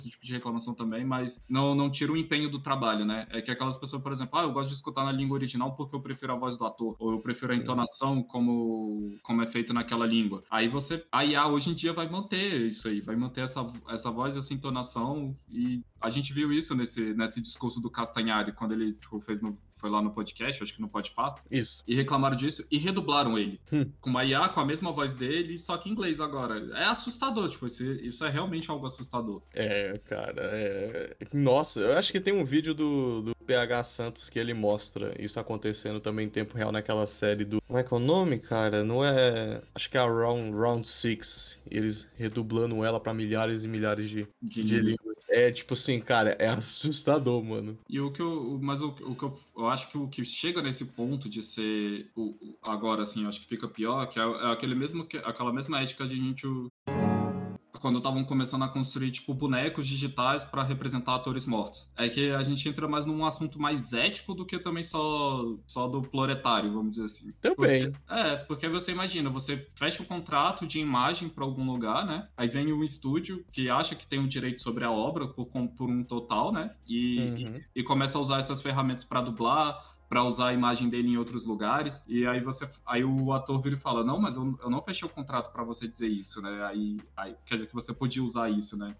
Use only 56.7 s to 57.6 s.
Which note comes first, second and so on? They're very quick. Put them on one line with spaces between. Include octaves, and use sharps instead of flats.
C#3 F2 A3 F#3 G#2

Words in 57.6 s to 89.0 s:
quando estavam começando a construir tipo bonecos digitais para representar atores mortos. É que a gente entra mais num assunto mais ético do que também só só do proletário, vamos dizer assim. Também. Porque, é, porque você imagina, você fecha um contrato de imagem para algum lugar, né? Aí vem um estúdio que acha que tem o um direito sobre a obra por, por um total, né? E, uhum. e, e começa a usar essas ferramentas para dublar para usar a imagem dele em outros lugares. E aí você, aí o ator vira e fala: "Não, mas eu, eu não fechei o contrato para você dizer isso, né?" Aí, aí, quer dizer que você podia usar isso, né?